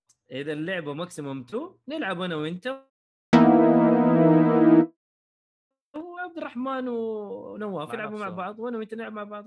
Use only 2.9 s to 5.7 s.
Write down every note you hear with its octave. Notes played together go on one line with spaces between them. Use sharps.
E3 A#3 B3 D#4 E4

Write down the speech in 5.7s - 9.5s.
وعبد الرحمن ونواف. مع يلعبوا مع. بعض وأنا وأنت نلعب مع بعض.